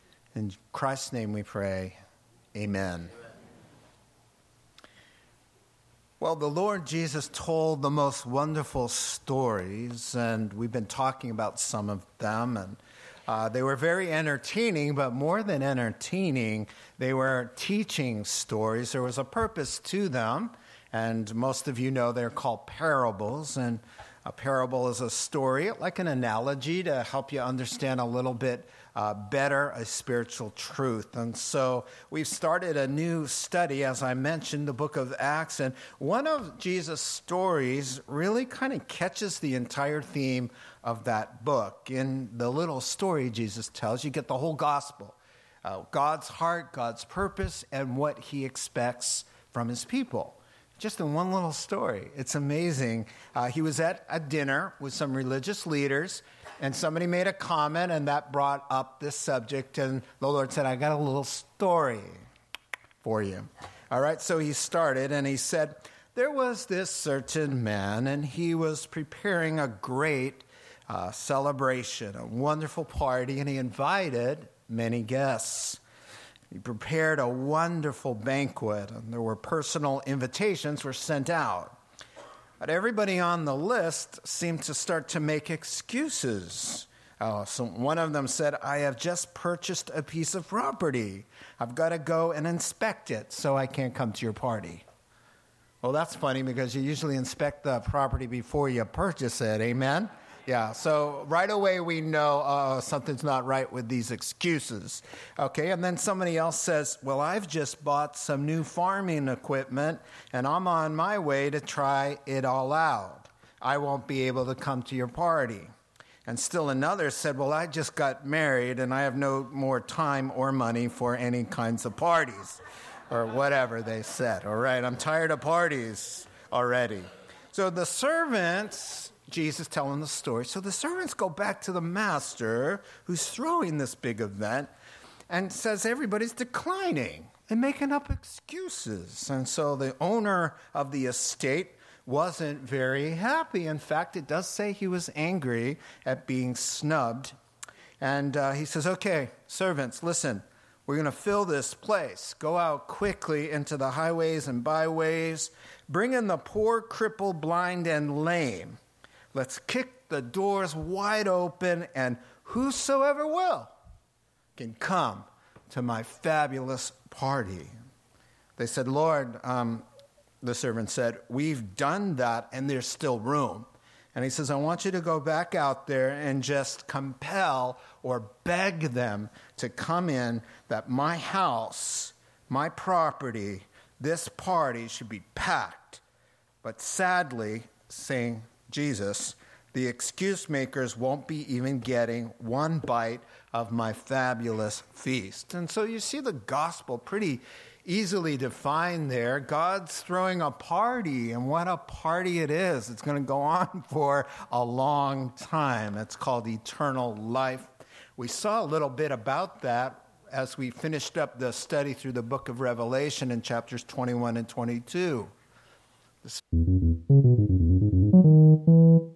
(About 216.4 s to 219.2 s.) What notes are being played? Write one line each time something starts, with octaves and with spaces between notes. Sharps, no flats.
E2
F#2
E2
C#3
B2
G#2
F#2
E2
F#2
G#2
F#2
G#2
F#3
D#3
E3